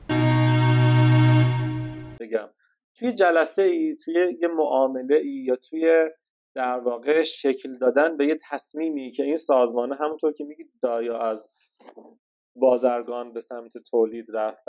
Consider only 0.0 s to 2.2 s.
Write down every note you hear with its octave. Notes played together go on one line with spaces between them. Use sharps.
B2 D#4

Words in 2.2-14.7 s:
بگم. توی جلسه ای توی یه معامله ای یا توی در واقع شکل دادن به یه تصمیمی که این سازمانه همونطور که میگید دایا از بازرگان به سمت تولید رفت